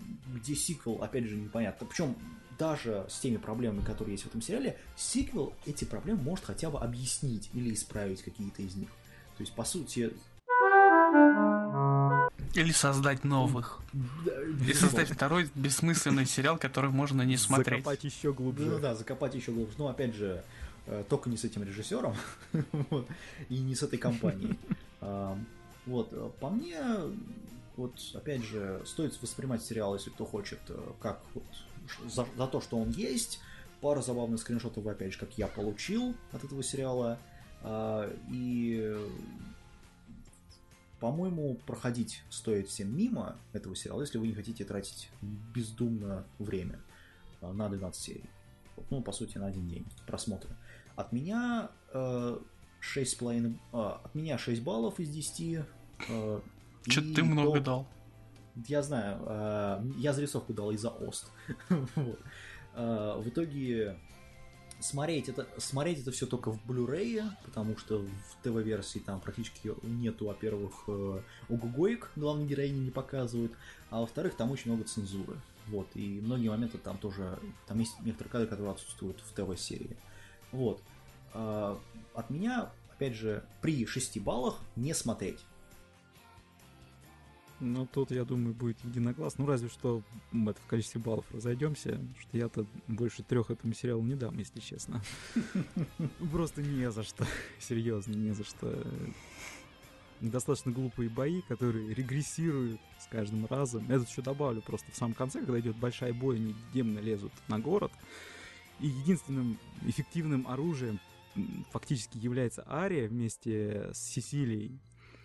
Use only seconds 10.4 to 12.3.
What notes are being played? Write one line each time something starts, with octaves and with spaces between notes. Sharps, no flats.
B4
G4
E4
D4
G#3
C#3
B4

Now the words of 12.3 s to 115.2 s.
Или создать новых. да, И создать второй бессмысленный сериал, который можно не смотреть. Закопать еще глубже. Ну да, закопать еще глубже. Ну, опять же, э, только не с этим режиссером вот, и не с этой компанией. Вот, э, по мне, вот, опять же, стоит воспринимать сериал, если кто хочет, э, как вот за, за то, что он есть. Пара забавных скриншотов, опять же, как я получил от этого сериала. А, И, э, по-моему, проходить стоит всем мимо этого сериала, если вы не хотите тратить бездумно время а, на 12 серий. Ну, по сути, на один день просмотра. От меня э, 6,5... а, от меня 6 баллов из 10. Э, Что-то и ты много до- дал. Я знаю, э, я зарисовку дал из-за ОСТ. Вот. Э, В итоге смотреть это, смотреть это все только в Blu-ray, потому что в ТВ-версии там практически нету, во-первых, э, угугоек, главной героини не показывают, а во-вторых, там очень много цензуры. Вот, и многие моменты там тоже, там есть некоторые кадры, которые отсутствуют в ТВ-серии. Вот. Э, От меня, опять же, при 6 баллах не смотреть. Ну, тут, я думаю, будет единогласно. Ну, разве что мы это в количестве баллов разойдемся, что я-то больше трех этому сериалу не дам, если честно. Просто не за что. Серьезно, не за что. Достаточно глупые бои, которые регрессируют с каждым разом. Я тут еще добавлю просто в самом конце, когда идет большая бойня, демоны лезут на город. И единственным эффективным оружием фактически является Ария вместе с Сесилией.